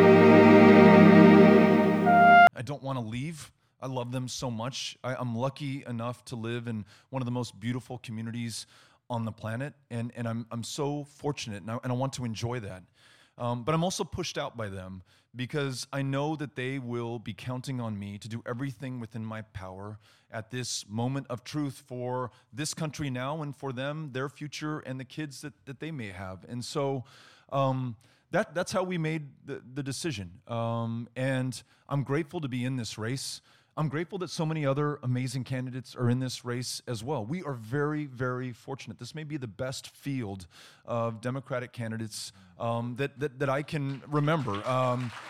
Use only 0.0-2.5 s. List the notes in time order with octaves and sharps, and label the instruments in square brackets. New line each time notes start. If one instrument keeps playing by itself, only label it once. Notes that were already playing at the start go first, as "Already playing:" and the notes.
Already playing: [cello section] G#2 F3 A#3 D#4 G4
[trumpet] F5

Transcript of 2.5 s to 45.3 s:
I don't want to leave. I love them so much. I, am lucky enough to live in one of the most beautiful communities on the planet, and, and I'm, I'm so fortunate, and I, and I want to enjoy that. Um, but I'm also pushed out by them because I know that they will be counting on me to do everything within my power at this moment of truth for this country now and for them, their future, and the kids that, that they may have. And so um, that, that's how we made the, the decision. Um, and I'm grateful to be in this race. I'm grateful that so many other amazing candidates are in this race as well. We are very, very fortunate. This may be the best field of Democratic candidates um, that, that, that, I can remember. Um,